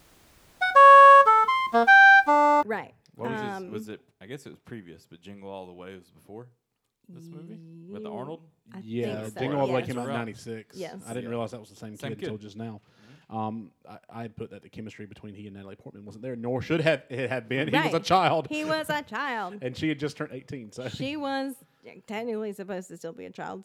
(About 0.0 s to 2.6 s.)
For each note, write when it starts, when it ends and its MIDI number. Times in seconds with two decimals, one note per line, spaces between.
0.61 0.70 78
0.75 1.21 73
1.26 1.44 69
1.48 1.66 84
1.73 1.83 58
1.87 2.19 79
2.27 2.61 62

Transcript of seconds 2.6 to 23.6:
right. What was, Um, his, was it? I guess it was previous, but Jingle All the Way was before this movie with the Arnold. I Yeah, think so, Jingle All the Way came out in '96. Yes. I didn't Yeah. realize that was the same, Same kid, until just now. Um, I, I had put that the chemistry between he and Natalie Portman wasn't there, nor should have it have been. He was a child, He was a child. and she had just turned 18. So she was technically supposed to still be a child.